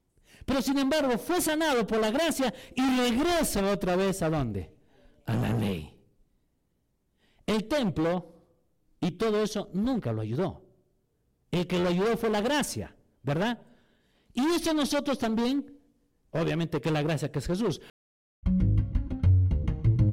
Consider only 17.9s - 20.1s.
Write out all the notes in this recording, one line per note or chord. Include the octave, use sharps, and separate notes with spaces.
F#3
G#1
C#3
C#4
C4
F#2
D2
D#3
A2
G#2